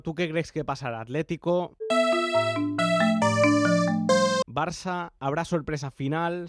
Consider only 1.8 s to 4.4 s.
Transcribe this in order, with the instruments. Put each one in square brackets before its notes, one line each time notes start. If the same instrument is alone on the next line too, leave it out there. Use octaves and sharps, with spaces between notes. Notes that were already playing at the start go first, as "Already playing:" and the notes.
Already playing: [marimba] A4
[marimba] B3 [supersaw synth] E5
[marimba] F4
A2
D4
[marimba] F3 [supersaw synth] E5
[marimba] A3
[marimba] A2 [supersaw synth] D5
[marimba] D4
F3
A3
[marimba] G3 [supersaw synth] C5